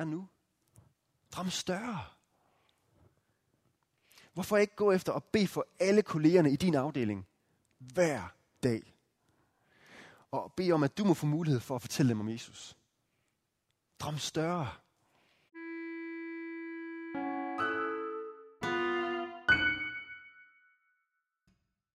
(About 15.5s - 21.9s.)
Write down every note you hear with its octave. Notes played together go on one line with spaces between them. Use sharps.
E4
C#4 F#5
A4 D#6 E6 F#6
B3 F4
F#6 C#7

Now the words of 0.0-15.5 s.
nu. Drøm større. Hvorfor ikke gå efter at bede for alle kollegerne i din afdeling hver dag? Og bede om, at du må få mulighed for at fortælle dem om Jesus. Drøm større.